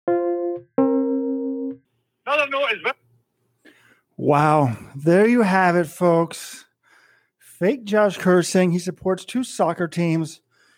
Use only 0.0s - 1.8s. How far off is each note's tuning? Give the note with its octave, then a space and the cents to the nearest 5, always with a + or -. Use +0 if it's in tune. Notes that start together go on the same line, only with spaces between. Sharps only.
F4 -10 C5 +0
C4 +40 A#4 +0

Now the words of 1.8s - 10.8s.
another note is. Wow. There you have it, folks. Fake Josh Kerr saying he supports two soccer teams